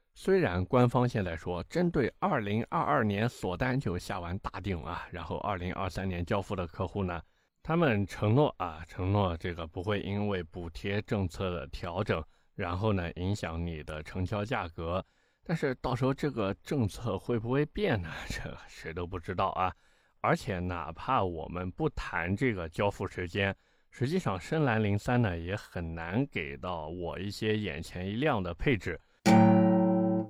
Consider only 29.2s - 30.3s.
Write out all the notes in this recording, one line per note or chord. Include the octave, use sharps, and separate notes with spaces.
A2 F#3 G5 A5 A#5